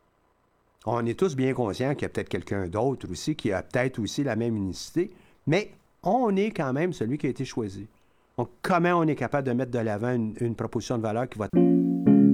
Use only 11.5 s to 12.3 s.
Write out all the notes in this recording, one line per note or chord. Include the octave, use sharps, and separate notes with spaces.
F3 A#3 C#4 F4
C3 E3 G#3 C#4 F4